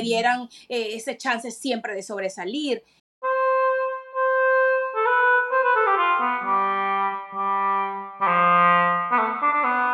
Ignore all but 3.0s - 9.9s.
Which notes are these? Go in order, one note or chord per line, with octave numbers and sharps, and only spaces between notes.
C5
C5
A4
B4
C5
B4
A4
G4
F4
B3
G3
G3
G3
F3
B3
A3
D4
D4
B3